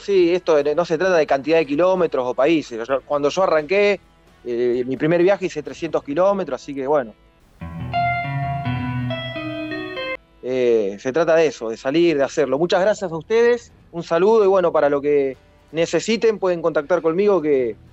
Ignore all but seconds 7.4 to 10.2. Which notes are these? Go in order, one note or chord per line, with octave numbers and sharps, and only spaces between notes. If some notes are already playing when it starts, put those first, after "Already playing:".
E2
B1
F5
C#3
E2
B2
B2
E5
D#4
F#4
C5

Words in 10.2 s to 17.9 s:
se trata de eso, de salir, de hacerlo. Muchas gracias a ustedes, un saludo y bueno, para lo que necesiten pueden contactar conmigo que